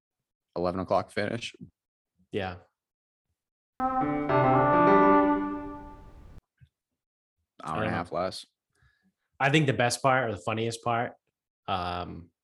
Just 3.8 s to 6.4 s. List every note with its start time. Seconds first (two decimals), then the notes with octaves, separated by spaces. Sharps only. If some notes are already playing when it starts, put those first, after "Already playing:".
Already playing: C4
4.01 D3
4.29 C3 D4
4.43 C3 C4
4.55 D3 D4
4.73 F3
4.87 G3
5.01 G3